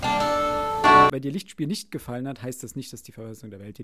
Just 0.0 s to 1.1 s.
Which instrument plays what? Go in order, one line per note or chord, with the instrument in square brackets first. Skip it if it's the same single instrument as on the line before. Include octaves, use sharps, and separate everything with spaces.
[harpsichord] G3 [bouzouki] A#3 D4
[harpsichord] D4 [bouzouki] A4
[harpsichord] B1 C3 C4 [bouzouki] G3 F#4 [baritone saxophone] D4 [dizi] C#6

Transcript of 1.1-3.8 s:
Wenn dir Lichtspiel nicht gefallen hat, heißt das nicht, dass die Vermessung der Welt dir